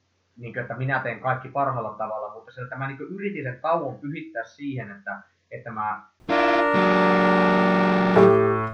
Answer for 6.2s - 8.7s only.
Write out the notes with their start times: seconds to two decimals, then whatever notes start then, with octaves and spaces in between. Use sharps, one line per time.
6.30 D4 E4 F4 A#4
6.74 F#3 G#3
8.16 A2 G4